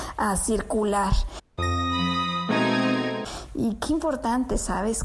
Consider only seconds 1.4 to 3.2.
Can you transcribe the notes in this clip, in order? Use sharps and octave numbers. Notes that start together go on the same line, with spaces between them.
F2 D#6 A#6
F3 B5
B2 G#3 A3 C4 D#4 G#6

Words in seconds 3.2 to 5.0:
Y qué importante, ¿sabes?